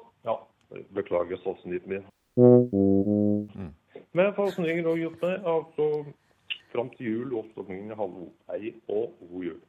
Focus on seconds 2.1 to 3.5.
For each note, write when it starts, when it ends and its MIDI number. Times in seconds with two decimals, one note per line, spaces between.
2.37 2.59 47
2.73 3.05 43
3.05 3.39 44